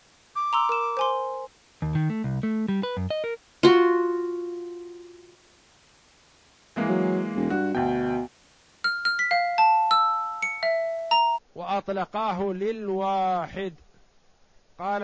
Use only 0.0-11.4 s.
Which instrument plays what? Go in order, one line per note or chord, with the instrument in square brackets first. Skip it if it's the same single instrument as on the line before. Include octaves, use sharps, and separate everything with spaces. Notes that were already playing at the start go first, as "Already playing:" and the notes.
[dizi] D6
[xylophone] A#5 C6 E6
A#4 E7
C5 G#5 C6
[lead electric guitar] D#2
D#3
A3
C2
A3
G3
B4
F#2
D#5
A#4
[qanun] F4 F#4
[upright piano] E3 G#3 A#3
[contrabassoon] F#3
E1
[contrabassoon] G2 [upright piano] F#4
[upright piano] D2 G5 [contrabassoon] B2
[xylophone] F6
F6
B6
F5
A5
E6
C#7
E5
A#5